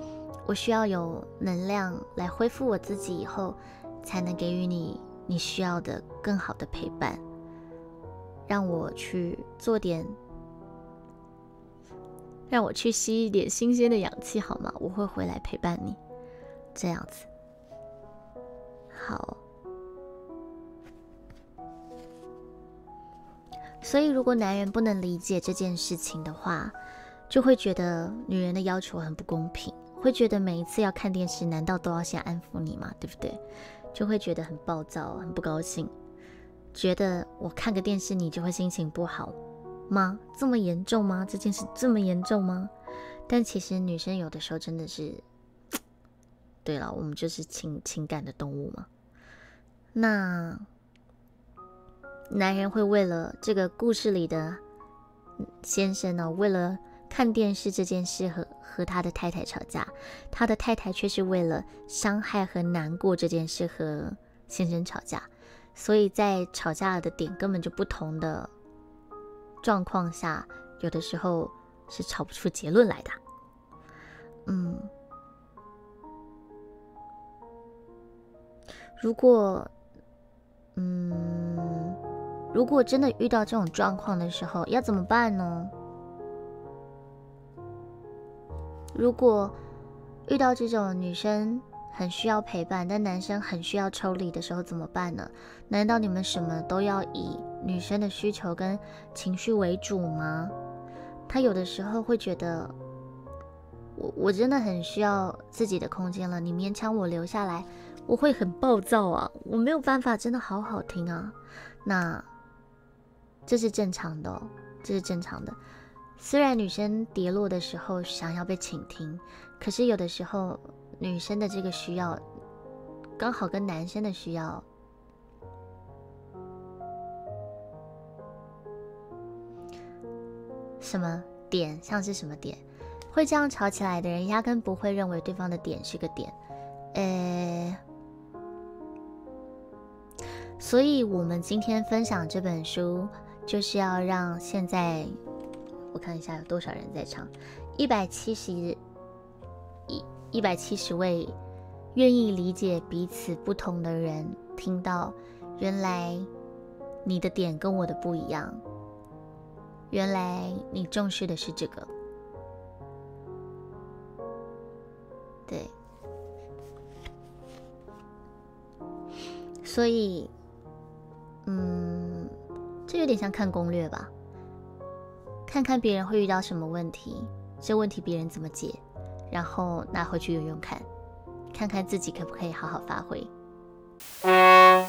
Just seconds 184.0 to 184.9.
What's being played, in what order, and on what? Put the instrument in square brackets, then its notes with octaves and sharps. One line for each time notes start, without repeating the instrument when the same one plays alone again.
[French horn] F#3 [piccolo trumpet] C#5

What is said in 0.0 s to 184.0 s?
我需要有能量来恢复我自己，以后才能给予你你需要的更好的陪伴。”让我去做点，让我去吸一点新鲜的氧气好吗？我会回来陪伴你，这样子。好。所以，如果男人不能理解这件事情的话，就会觉得女人的要求很不公平，会觉得每一次要看电视，难道都要先安抚你吗？对不对？就会觉得很暴躁，很不高兴。觉得我看个电视你就会心情不好吗？这么严重吗？这件事这么严重吗？但其实女生有的时候真的是，对了，我们就是情情感的动物嘛。那男人会为了这个故事里的先生呢，为了看电视这件事和和他的太太吵架，他的太太却是为了伤害和难过这件事和先生吵架，所以在吵架的点根本就不同的状况下，有的时候是吵不出结论来的。嗯，如果，嗯，如果真的遇到这种状况的时候，要怎么办呢？如果遇到这种女生很需要陪伴，但男生很需要抽离的时候，怎么办呢？难道你们什么都要以女生的需求跟情绪为主吗？他有的时候会觉得，我我真的很需要自己的空间了，你勉强我留下来，我会很暴躁啊，我没有办法真的好好听啊。那这是正常的，这是正常的。虽然女生跌落的时候想要被倾听，可是有的时候女生的这个需要刚好跟男生的需要。什么点？像是什么点，会这样吵起来的人压根不会认为对方的点是个点，呃，所以我们今天分享这本书就是要让现在。我看一下有多少人在场，一百七十一一百七十位愿意理解彼此不同的人，听到原来你的点跟我的不一样，原来你重视的是这个，对，所以，嗯，这有点像看攻略吧。看看别人会遇到什么问题，这问题别人怎么解，然后拿回去用用看，看看自己可不可以好好发挥。